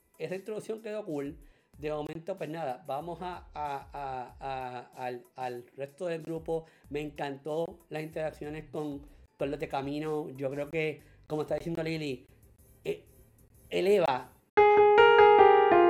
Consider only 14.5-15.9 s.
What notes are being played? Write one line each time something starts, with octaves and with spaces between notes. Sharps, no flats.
G#4
G#4
A#4
G#4
G4
F4